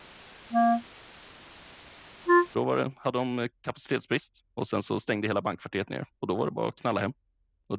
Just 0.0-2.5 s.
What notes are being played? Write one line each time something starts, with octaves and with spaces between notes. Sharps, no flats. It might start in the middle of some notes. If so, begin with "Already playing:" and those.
A#3
F4